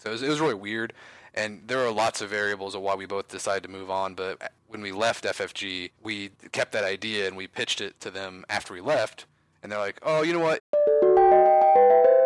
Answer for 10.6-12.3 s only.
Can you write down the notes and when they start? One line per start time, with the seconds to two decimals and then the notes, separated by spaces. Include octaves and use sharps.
10.73 D5
10.87 A4
11.02 F#4
11.17 G5
11.32 D#5
11.46 G5
11.62 G5
11.75 B4
11.90 E5
12.04 C5